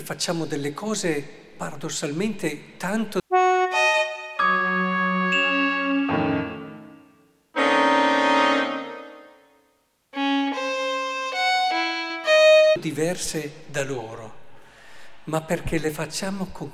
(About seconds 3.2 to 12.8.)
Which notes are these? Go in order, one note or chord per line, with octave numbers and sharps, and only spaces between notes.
F#4
D#5 A5
F#3 C#5 D6 D#6 G#6
C#4 E7 F7
F2 A2 D#3
D3 A#3 C4 C#4 D#4
C#4
C5
F#5
E4
D#5